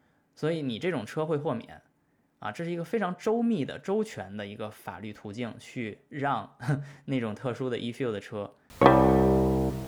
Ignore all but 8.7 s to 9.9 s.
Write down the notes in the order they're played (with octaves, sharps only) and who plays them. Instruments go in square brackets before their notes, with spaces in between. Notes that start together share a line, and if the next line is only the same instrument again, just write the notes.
[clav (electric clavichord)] C2 [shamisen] G3 C#5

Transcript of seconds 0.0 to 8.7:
所以你这种车会豁免，啊，这是一个非常周密的、周全的一个法律途径，去让 那种特殊的 e-fuel 的车，